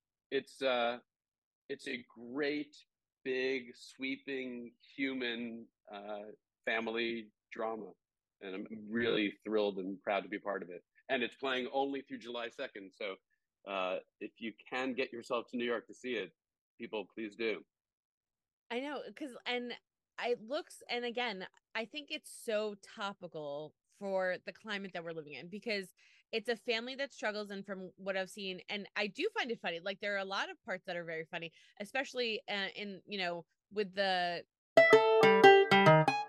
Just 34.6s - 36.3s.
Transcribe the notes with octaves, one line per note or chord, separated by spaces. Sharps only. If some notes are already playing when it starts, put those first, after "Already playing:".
E5
A4
G3
G4
G3
D#3
G#5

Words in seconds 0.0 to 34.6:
it's uh, it's a great, big, sweeping human uh, family drama, and I'm really thrilled and proud to be part of it. And it's playing only through July second, so uh, if you can get yourself to New York to see it, people please do. I know, because and it looks and again, I think it's so topical for the climate that we're living in because it's a family that struggles and from what i've seen and i do find it funny like there are a lot of parts that are very funny especially uh, in you know with the